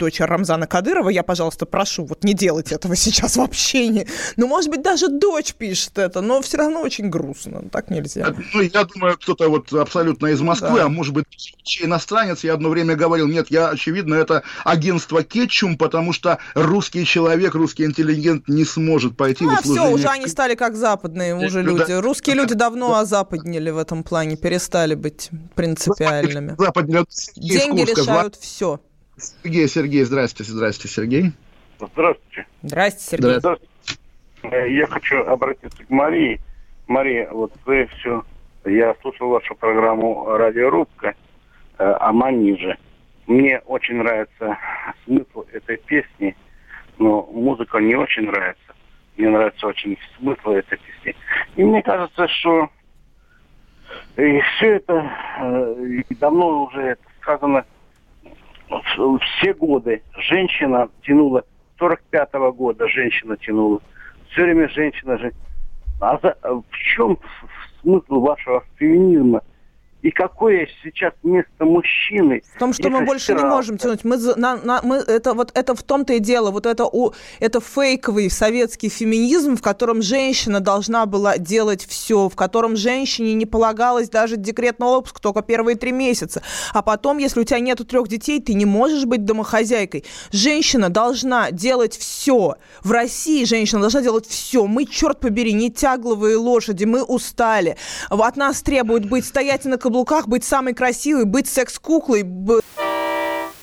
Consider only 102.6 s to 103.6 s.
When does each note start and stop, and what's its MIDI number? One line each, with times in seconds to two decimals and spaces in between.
102.79 103.44 64
102.79 103.44 67
102.79 103.44 70
102.79 103.44 74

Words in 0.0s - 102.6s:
дочь Рамзана Кадырова. Я, пожалуйста, прошу, вот не делайте этого сейчас в общении. Ну, может быть, даже дочь пишет это, но все равно очень грустно. Так нельзя. Ну, я думаю, кто-то вот абсолютно из Москвы, Да. а может быть, иностранец. Я одно время говорил, нет, я, очевидно, это агентство Кетчум, потому что русский человек, русский интеллигент не сможет пойти в А, все, уже они стали как западные уже люди. Русские люди давно озападнили в этом плане, перестали быть принципиальными. Западня- Деньги Курска. решают все. Сергей, Сергей, здрасте, здрасте, Сергей. Здравствуйте. Здрасте, Сергей. Здравствуйте. Я хочу обратиться к Марии. Мария, вот вы все... Я слушал вашу программу «Радиорубка» э, о Маниже. Мне очень нравится смысл этой песни, но музыка не очень нравится. Мне нравится очень смысл этой песни. И мне кажется, что и все это э, давно уже сказано все годы женщина тянула, 45-го года женщина тянула. Все время женщина же. А за- в чем смысл вашего феминизма? И какое сейчас место мужчины? В том, что мы больше не можем тянуть. Мы, на- на- мы, это, вот, это в том-то и дело. Вот это, у, это фейковый советский феминизм, в котором женщина должна была делать все, в котором женщине не полагалось даже декретный отпуск только первые три месяца. А потом, если у тебя нету трех детей, ты не можешь быть домохозяйкой. Женщина должна делать все. В России женщина должна делать все. Мы, черт побери, не тягловые лошади, мы устали. От нас требуют быть, стоять на каблуках, быть самой красивой, быть секс-куклой,